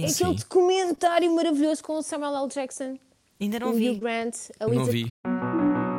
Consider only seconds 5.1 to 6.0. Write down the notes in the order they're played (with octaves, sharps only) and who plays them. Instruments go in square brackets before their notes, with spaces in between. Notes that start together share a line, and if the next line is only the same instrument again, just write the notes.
[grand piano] F#3 [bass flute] B3
[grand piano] B2
[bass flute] E4
[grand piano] F#3 [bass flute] D4
[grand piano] B2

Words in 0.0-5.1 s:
É aquele Sim. documentário maravilhoso com o Samuel L. Jackson, Ainda não o Hugh vi. Grant, a Não Lisa vi.